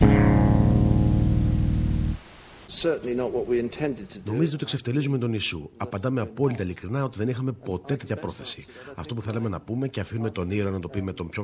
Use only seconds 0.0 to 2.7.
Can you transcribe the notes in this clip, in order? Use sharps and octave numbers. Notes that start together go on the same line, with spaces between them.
D#1 A#1 G#2 C#3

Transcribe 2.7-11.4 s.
certainly not what we intended to do. Νομίζετε ότι εξευτελίζουμε τον Ιησού. Απαντάμε απόλυτα ειλικρινά ότι δεν είχαμε ποτέ τέτοια πρόθεση. Αυτό που θέλαμε να πούμε και αφήνουμε τον ήρωα να το πει με τον πιο